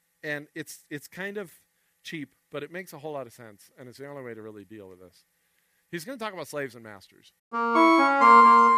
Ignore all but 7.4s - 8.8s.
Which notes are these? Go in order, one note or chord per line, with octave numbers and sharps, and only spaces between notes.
A#3
E4 C#6
C#4
A#3 C6
A#3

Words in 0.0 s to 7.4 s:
and it's it's kind of cheap, but it makes a whole lot of sense, and it's the only way to really deal with this. He's going to talk about slaves and masters.